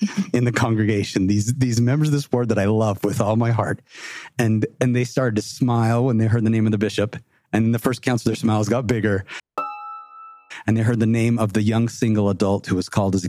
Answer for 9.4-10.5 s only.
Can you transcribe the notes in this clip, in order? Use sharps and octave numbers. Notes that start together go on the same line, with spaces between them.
E6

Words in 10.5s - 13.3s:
and they heard the name of the young single adult who was called as a